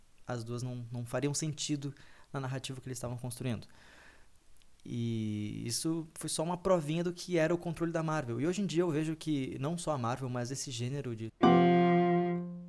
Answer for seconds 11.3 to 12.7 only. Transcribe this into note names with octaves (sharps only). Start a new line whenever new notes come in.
C3 F3 F4 F#5 D6